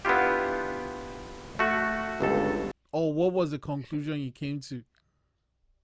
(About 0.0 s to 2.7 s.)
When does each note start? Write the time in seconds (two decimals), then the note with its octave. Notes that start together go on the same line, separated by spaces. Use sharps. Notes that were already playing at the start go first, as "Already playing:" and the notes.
0.05 B3 D4 E4 F4 G4
1.59 A3 F#4
2.21 G1 C#2 A4